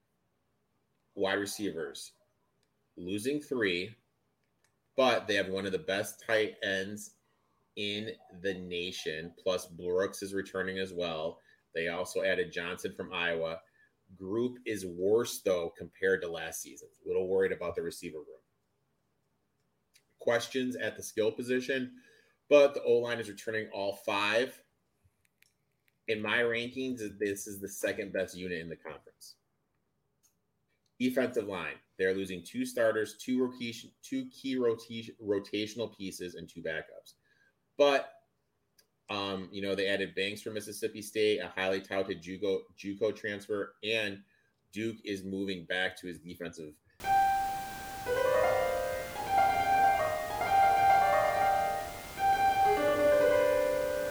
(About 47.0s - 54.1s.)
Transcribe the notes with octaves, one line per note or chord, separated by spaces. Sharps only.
G5
B4
C5
D5
D#5
F5
G#5
G5
F5
G5
G5
G5
F5
F5
D#5
G#5
F5
G5
F5
G5
F5
D5
D#5
F5
G5
F5
G5
G5
G5
G#4
D4
D4
D4
C5
B4
C5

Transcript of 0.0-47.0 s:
Wide receivers losing three, but they have one of the best tight ends in the nation. Plus, Brooks is returning as well. They also added Johnson from Iowa. Group is worse, though, compared to last season. A little worried about the receiver room. Questions at the skill position, but the O line is returning all five. In my rankings, this is the second best unit in the conference. Defensive line, they're losing two starters, two rotation, two key rotation, rotational pieces, and two backups. But um, you know, they added Banks from Mississippi State, a highly touted JUCO, JUCO transfer, and Duke is moving back to his defensive